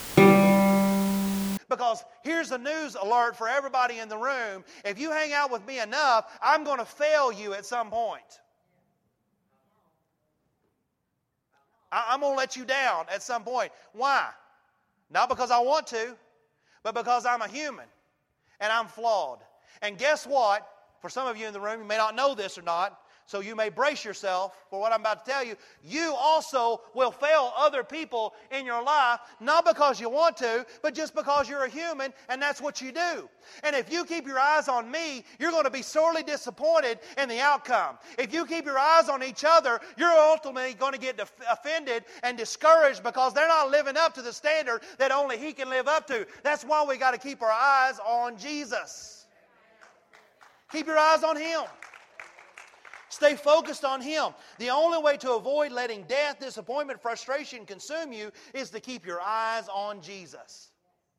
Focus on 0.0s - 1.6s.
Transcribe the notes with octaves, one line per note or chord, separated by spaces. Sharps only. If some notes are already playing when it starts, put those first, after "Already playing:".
G3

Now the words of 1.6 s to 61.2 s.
Because here's a news alert for everybody in the room. If you hang out with me enough, I'm going to fail you at some point. I, am going to let you down at some point. Why? Not because I want to, but because I'm a human and I'm flawed. And guess what? For some of you in the room, you may not know this or not, so you may brace yourself for what I'm about to tell you. You also will fail other people in your life, not because you want to, but just because you're a human and that's what you do. And if you keep your eyes on me, you're going to be sorely disappointed in the outcome. If you keep your eyes on each other, you're ultimately going to get offended and discouraged because they're not living up to the standard that only He can live up to. That's why we got to keep our eyes on Jesus. Keep your eyes on Him. Stay focused on Him. The only way to avoid letting death, disappointment, frustration consume you is to keep your eyes on Jesus.